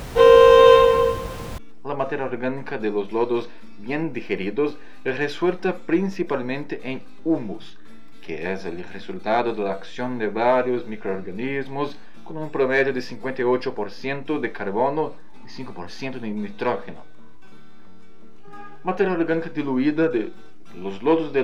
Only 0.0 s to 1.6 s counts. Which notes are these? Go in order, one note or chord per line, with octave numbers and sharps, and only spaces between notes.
A#4 C5